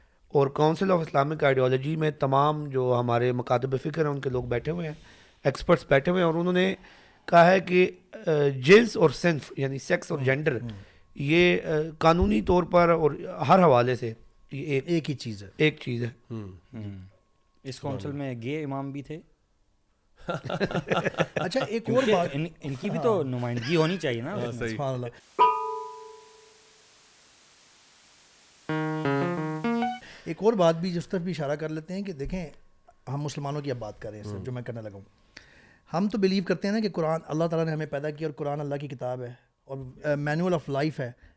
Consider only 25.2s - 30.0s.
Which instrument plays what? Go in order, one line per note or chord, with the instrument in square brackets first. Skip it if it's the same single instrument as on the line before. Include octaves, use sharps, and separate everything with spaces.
[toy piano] G#4 A4 A5 B5
[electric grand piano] D#3
C#3
F3
D#3
A#3
F#5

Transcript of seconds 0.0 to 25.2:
اور کونسل آف اسلامک آئیڈیالوجی میں تمام جو ہمارے مکاتب فکر ہیں ان کے لوگ بیٹھے ہوئے ہیں ایکسپرٹس بیٹھے ہوئے ہیں اور انہوں نے کہا ہے کہ جنس اور صنف یعنی سیکس اور جینڈر ہاں۔ یہ قانونی طور پر اور ہر حوالے سے ایک ہی چیز ہے ایک چیز ہے اس کونسل میں گے امام بھی تھے اچھا ایک اور بات ان کی بھی تو ہاں۔ نمائندگی ہونی چاہیے نا ہاں،